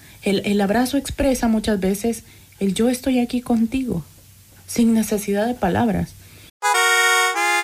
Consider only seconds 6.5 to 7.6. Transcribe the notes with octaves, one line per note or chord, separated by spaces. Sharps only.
G#4 B4
F#4 A#4
F4 G#4